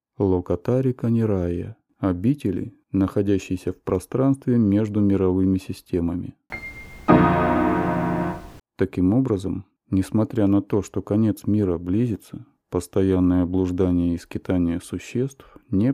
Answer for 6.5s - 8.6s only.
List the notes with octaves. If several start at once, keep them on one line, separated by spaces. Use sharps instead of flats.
C7
B1 F2 D3 D#4 D#6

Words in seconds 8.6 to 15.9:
Таким образом, Несмотря на то, что конец мира близится, постоянное блуждание и скитание существ не